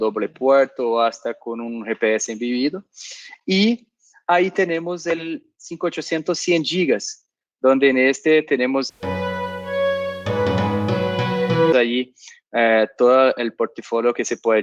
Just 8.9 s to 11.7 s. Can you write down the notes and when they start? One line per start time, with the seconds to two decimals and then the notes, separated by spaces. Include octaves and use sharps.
9.03 F#2 B4
9.65 C#5
10.26 G#2 B4
10.46 F#2
10.58 G#2
10.88 F#3 B4
11.19 F#3
11.50 E3